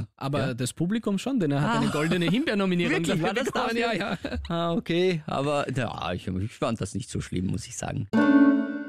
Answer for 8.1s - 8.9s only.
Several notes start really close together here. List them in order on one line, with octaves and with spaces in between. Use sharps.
A3 D4 C#4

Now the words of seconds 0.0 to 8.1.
Ja, aber das Publikum schon, denn er hat eine goldene Himbeernominierung Wirklich? War das das? Ja, ja. Ah, okay. Aber ja, ich, ich fand das nicht so schlimm, muss ich sagen.